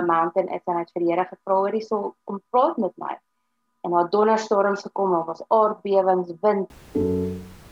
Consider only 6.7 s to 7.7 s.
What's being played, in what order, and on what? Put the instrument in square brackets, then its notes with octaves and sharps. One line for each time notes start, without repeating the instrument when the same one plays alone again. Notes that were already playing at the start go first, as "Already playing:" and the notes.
[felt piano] F#2 A4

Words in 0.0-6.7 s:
mountain is en hy het vir die Here gevra oor hierso kom praat met my. En daar donderstorms gekom, daar was aardbewings, wind,